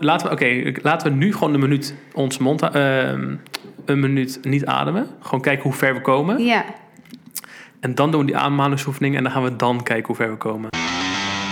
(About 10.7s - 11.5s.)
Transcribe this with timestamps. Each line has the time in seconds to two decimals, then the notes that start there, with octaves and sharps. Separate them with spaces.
10.74 E2
10.87 F2
11.01 F#2
11.14 G2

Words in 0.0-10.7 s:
Laten we, Oké, laten we nu gewoon een minuut ons mond... ehm, een minuut niet ademen. Gewoon kijken hoe ver we komen. Ja, En dan doen we die ademhalingsoefening. En dan gaan we dan kijken hoe ver we komen.